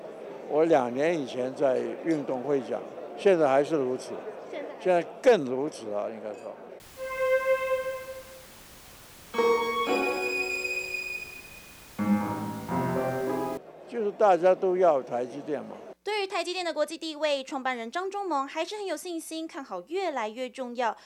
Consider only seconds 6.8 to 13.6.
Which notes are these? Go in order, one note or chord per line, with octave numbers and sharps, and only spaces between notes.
C5
A#3 A#4 C#6
C#4 F#4 B4 D#7
G#2
A1
F2 C3
C3 C4 G4
E4 G#4